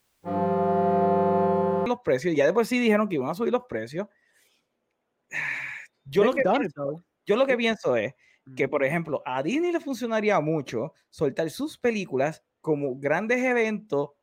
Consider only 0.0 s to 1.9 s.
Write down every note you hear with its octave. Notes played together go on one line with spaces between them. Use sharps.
G2 F3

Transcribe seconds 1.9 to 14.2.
los precios. Ya después sí dijeron que iban a subir los precios. Yo lo, que pienso, yo lo que pienso es que, por ejemplo, a Disney le funcionaría mucho soltar sus películas como grandes eventos